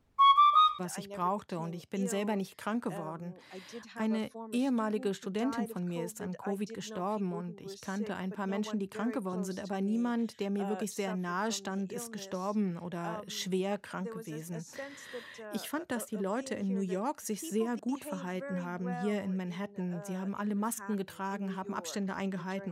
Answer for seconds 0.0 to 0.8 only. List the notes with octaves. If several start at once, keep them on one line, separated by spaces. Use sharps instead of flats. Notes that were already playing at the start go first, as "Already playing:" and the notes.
C#6
D6
D#6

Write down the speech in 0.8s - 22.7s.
was ich brauchte, und ich bin selber nicht krank geworden. Eine ehemalige Studentin von mir ist an Covid gestorben, und ich kannte ein paar Menschen, die krank geworden sind, aber niemand, der mir wirklich sehr nahe stand, ist gestorben oder schwer krank gewesen. Ich fand, dass die Leute in New York sich sehr gut verhalten haben, hier in Manhattan. Sie haben alle Masken getragen, haben Abstände eingehalten